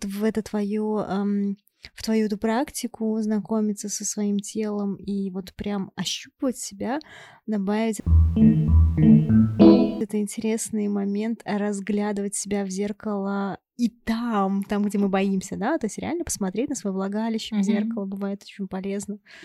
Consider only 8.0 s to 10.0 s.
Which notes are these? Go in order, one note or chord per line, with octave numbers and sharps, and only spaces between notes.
E2
A3
D#3
E2
D#3 A3
A2
G#3 B3 E4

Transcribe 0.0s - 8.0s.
в это твое эм, в твою эту практику знакомиться со своим телом и вот прям ощупывать себя, добавить